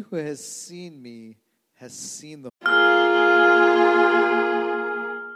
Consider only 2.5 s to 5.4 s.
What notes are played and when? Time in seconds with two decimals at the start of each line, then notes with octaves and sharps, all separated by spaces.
2.66 A#3 F4 G#4 F6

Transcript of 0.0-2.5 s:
who has seen me has seen the